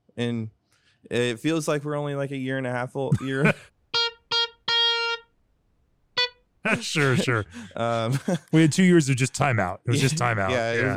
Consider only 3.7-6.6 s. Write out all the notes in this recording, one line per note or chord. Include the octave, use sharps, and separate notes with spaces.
A#4
A#4
A#4
B4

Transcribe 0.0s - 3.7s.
and it feels like we're only like a year and a half old year.